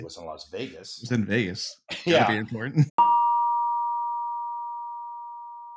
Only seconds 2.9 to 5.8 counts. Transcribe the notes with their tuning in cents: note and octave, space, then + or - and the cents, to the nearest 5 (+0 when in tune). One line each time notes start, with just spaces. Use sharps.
A#5 +30 D6 +0